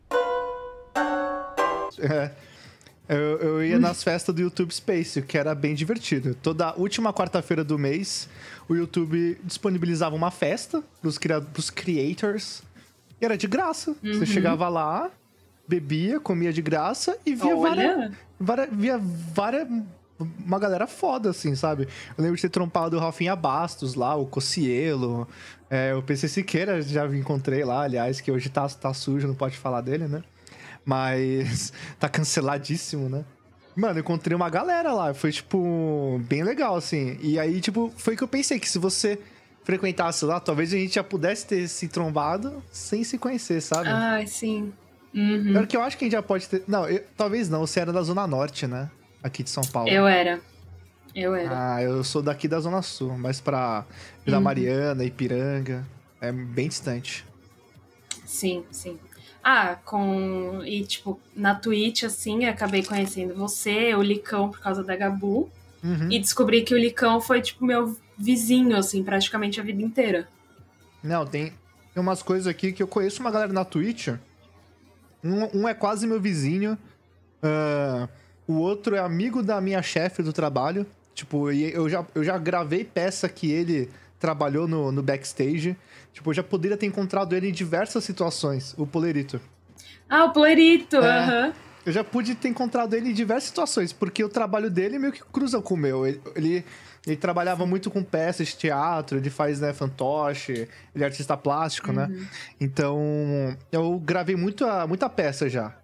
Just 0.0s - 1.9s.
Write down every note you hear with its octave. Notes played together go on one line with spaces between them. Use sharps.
F4 B4
C4 D4 C#5 F#5
E3 G4 D5 C6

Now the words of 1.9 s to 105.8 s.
É, eu, eu, ia nas festas do YouTube Space, que era bem divertido. Toda última quarta-feira do mês, o YouTube disponibilizava uma festa pros, pros creators. E era de graça. Uhum. Você chegava lá, bebia, comia de graça e via várias, várias, via várias uma galera foda, assim, sabe? Eu lembro de ter trompado o Rafinha Bastos lá, o Cocielo, é, o PC Siqueira já encontrei lá, aliás, que hoje tá, tá sujo, não pode falar dele, né? Mas tá canceladíssimo, né? Mano, eu encontrei uma galera lá, foi, tipo, bem legal, assim. E aí, tipo, foi que eu pensei que se você frequentasse lá, talvez a gente já pudesse ter se trombado sem se conhecer, sabe? Ah, sim. Uhum. Porque eu acho que a gente já pode ter. Não, eu... talvez não, você era da Zona Norte, né? aqui de São Paulo? Eu era. Eu era. Ah, eu sou daqui da Zona Sul, mas pra Vila uhum. Mariana, Ipiranga. É bem distante. Sim, sim. Ah, com. E, tipo, na Twitch, assim, acabei conhecendo você, o Licão, por causa da Gabu. Uhum. E descobri que o Licão foi, tipo, meu vizinho, assim, praticamente a vida inteira. Não, tem, tem umas coisas aqui que eu conheço uma galera na Twitch. Um, um é quase meu vizinho. Uh, o outro é amigo da minha chefe do trabalho. Tipo, eu já, eu já gravei peça que ele trabalhou no, no backstage. Tipo, eu já poderia ter encontrado ele em diversas situações, o Polerito. Ah, o Polerito, é, aham. É, Eu já pude ter encontrado ele em diversas situações, porque o trabalho dele meio que cruza com o meu. Ele, ele, ele trabalhava muito com peças de teatro, ele faz, né, fantoche, ele é artista plástico, né? uhum. né? Então, eu gravei muita, muita peça já.